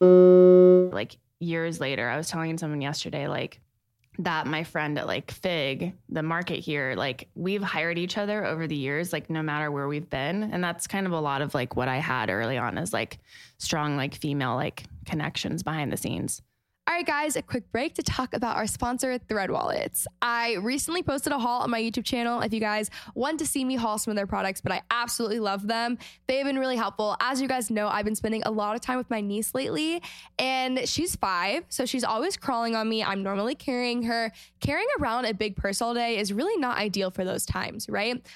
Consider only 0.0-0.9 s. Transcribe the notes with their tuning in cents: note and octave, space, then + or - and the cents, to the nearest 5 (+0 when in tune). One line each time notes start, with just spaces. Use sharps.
F#3 -30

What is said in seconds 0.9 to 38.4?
Like years later, I was telling someone yesterday, like, that my friend at like Fig, the market here, like we've hired each other over the years, like no matter where we've been. And that's kind of a lot of like what I had early on is like strong, like female, like connections behind the scenes. All right, guys, a quick break to talk about our sponsor, Thread Wallets. I recently posted a haul on my YouTube channel if you guys want to see me haul some of their products, but I absolutely love them. They've been really helpful. As you guys know, I've been spending a lot of time with my niece lately, and she's five, so she's always crawling on me. I'm normally carrying her. Carrying around a big purse all day is really not ideal for those times, right?